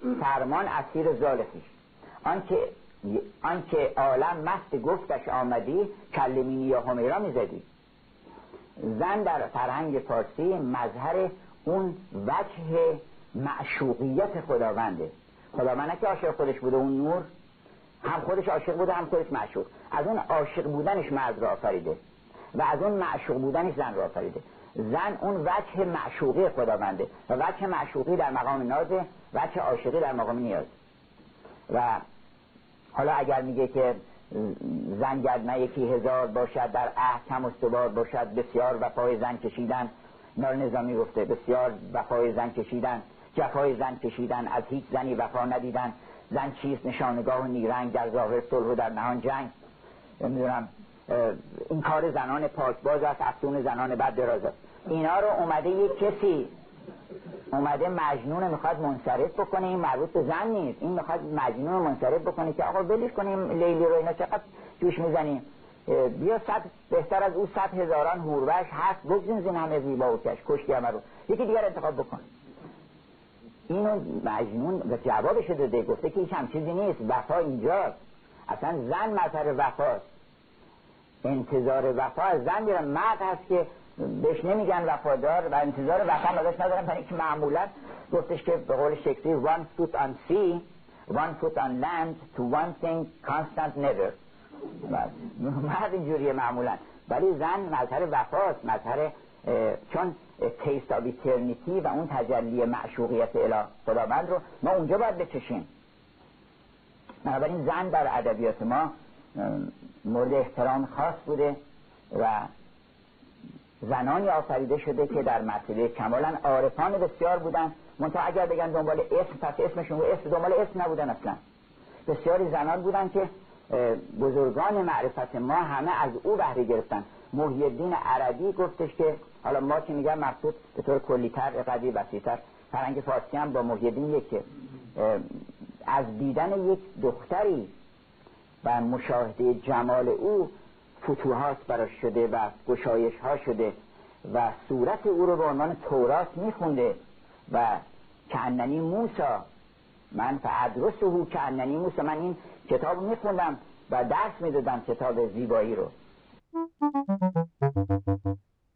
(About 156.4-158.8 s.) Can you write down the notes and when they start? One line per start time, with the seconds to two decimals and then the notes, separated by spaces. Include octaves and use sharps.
156.55 E4
156.82 D4
156.95 C#4
157.09 G3
157.22 F#3
157.35 E3
157.62 C#3
157.76 G2
157.90 G2
158.07 G2
158.25 G2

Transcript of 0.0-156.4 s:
فرمان اسیر زال خیش آنکه آنکه عالم مست گفتش آمدی کلمینی یا همیرا می‌زدی. زن در فرهنگ فارسی مظهر اون وجه معشوقیت خداونده. خداوند که عاشق خودش بوده اون نور هم خودش عاشق بوده هم خودش معشوق. از اون عاشق بودنش مرد را آفریده و از اون معشوق بودنش زن را آفریده. زن اون وجه معشوقی خداونده و وجه معشوقی در مقام نازه وجه عاشقی در مقام نیاز. و حالا اگر میگه که زن گرد نه یکی هزار باشد در عهد کم استوار باشد بسیار وفای زن کشیدن. نار نظامی گفته بسیار وفای زن کشیدن جفای زن کشیدن از هیچ زنی وفا ندیدن. زن چیست؟ نشانگاه نیرنگ در ظاهر صلح و در نهان جنگ. نمی‌دونم. این کار زنان پاکباز است افسون زنان بد دراز است. اینا رو اومده یک کسی اومده مجنون می‌خواد منصرف بکنه این مربوط به زن نیست. این می‌خواد مجنون منصرف بکنه که آقا بلیش کنیم لیلی رو اینا چقدر جوش می‌زنیم بیا صد بهتر از او صد هزاران هوروش هست بگزین زین همه زیبا و کش کشتی همه رو. یکی دیگر انتخاب بکن. اینو مجنون به جوابش داده گفته که هیچ هم چیزی نیست وفا اینجاست. اصلا زن مظهر وفاست. انتظار وفا از زن میرن. مرد هست که بهش نمیگن وفادار و انتظار وفا ازش ندارن برای که معمولا گفتش که به قول شکسپیر one foot on sea one foot on land to one thing constant never. مرد اینجوریه معمولا. ولی زن مظهر وفاست مظهر چون تیست ایترنیتی و اون تجلی معشوقیت اله خداوند رو ما اونجا باید بچشیم. بنابراین زن در ادبیات ما مورد احترام خاص بوده و زنانی آفریده شده که در مرتبه کمالا عارفان بسیار بودن. منتها اگر بگن دنبال اسم پس اسمشون اسم دنبال اسم نبودن اصلا. بسیاری زنان بودن که بزرگان معرفت ما همه از او بهره گرفتن. محی الدین عربی گفتش که حالا ما که میگم مقصود به طور کلیتر قدی بسیتر فرنگ فارسی هم با محی الدین از دیدن یک دختری و مشاهده جمال او فتوحات براش شده و گشایش ها شده و صورت او رو به عنوان تورات میخونده و کننی موسا من فعدرسه کننی موسا من این کتاب میخوندم و درس می‌دادم کتاب زیبایی رو.